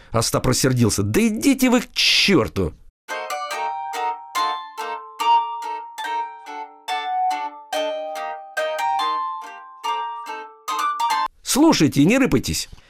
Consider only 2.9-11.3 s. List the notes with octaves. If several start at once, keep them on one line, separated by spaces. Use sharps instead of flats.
A#3 D#4 F#4 A4 C5 D#5
D5 F#5
A#3 D#4 F#4 A4 G5 A#5
A#3 D#4 F#4 A4
A#3 D#4 F#4 A4 A5 C6
A#3 D#4 A4
A#3 D#4 A4 A#5 D6
A#3 D#4 A4
A5
A#3 D#4 A4 G5 A#5
D4 F#4 A4
D4 F#4 A4 F#5 A5
D4 F#4 A4
D4 F#4 A4 D#5 G5
A#3 D#4 G4
A#3 D#4 G4 D#5 G5
G5 A#5
A#3 D#4 G4 A5 C6
A#3 D#4 G4
C4 D#4 A4 A#5 D6
C4 D#4 A4
C4 D#4 A4 C6 D#6
D6 F#6
A#5 D6
C4 D#4 A5 C6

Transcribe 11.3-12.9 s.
Слушайте, не рыпайтесь.